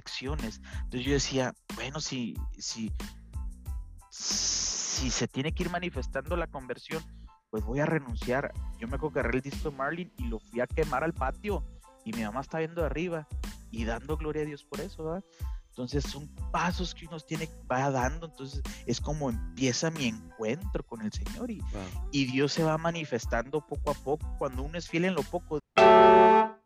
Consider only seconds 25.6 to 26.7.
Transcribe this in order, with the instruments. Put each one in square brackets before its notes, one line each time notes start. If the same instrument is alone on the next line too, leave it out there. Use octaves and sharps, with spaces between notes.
[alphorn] F#3 [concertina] A3 [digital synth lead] G4 [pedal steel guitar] E5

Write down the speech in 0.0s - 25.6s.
acciones. Entonces yo decía, bueno, si, si, si se tiene que ir manifestando la conversión, pues voy a renunciar. Yo me agarré el disco de Marlin y lo fui a quemar al patio y mi mamá está viendo de arriba y dando gloria a Dios por eso, ¿verdad? Entonces son pasos que uno tiene, va dando, entonces es como empieza mi encuentro con el Señor y, y Dios se va manifestando poco a poco. Cuando uno es fiel en lo poco,